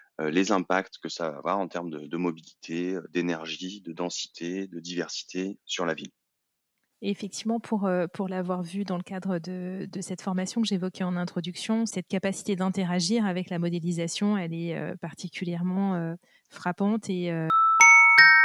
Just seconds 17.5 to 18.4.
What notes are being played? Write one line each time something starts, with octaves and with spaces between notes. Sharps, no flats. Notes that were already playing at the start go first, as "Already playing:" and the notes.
Already playing: E6
A#5 C#7
G6 A#6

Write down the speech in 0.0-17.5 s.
les impacts que ça va avoir en termes de, de mobilité, d'énergie, de densité, de diversité sur la ville. Et effectivement, pour, euh, pour l'avoir vu dans le cadre de, de cette formation que j'évoquais en introduction, cette capacité d'interagir avec la modélisation, elle est euh, particulièrement euh, frappante et,